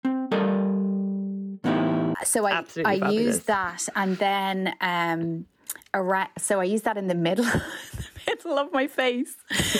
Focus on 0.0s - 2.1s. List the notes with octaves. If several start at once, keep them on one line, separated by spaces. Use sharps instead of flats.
C4
G3 A4 A#4 D5 D#5
A2 E3 B3 D#4 E4 G4